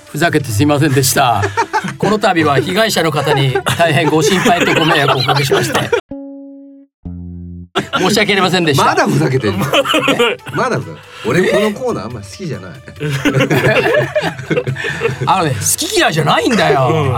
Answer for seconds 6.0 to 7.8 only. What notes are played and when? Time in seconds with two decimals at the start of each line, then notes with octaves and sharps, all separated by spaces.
6.11 C#4
7.05 F2